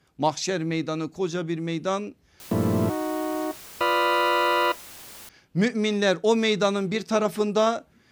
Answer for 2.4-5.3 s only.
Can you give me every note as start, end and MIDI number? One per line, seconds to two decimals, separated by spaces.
2.51 2.89 43
2.51 2.89 46
2.51 2.89 53
2.51 2.89 57
2.51 2.89 64
2.89 3.51 63
2.89 3.51 66
3.81 4.71 65
3.81 4.71 71
3.81 4.71 74
3.81 4.71 83
3.81 4.71 87
3.81 4.71 89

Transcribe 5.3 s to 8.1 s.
Müminler o meydanın bir tarafında